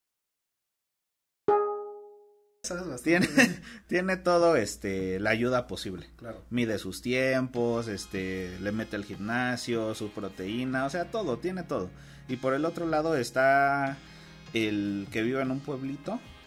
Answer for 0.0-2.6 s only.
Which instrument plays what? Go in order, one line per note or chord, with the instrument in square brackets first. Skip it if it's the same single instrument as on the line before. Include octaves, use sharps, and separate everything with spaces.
[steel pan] G#4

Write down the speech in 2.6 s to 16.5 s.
sabes bastante. Tiene, tiene todo este la ayuda posible. Claro. Mide sus tiempos, este le mete al gimnasio, su proteína, o sea, todo, tiene todo. Y por el otro lado está el que vive en un pueblito,